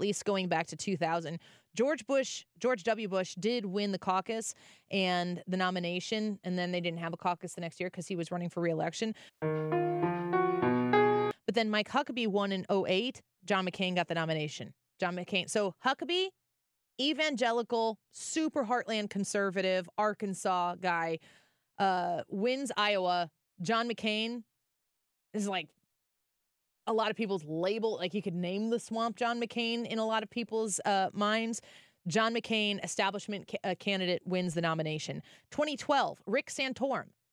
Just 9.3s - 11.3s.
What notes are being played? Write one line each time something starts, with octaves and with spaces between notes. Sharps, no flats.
D#3
F4
F3
F#4
B2
G#4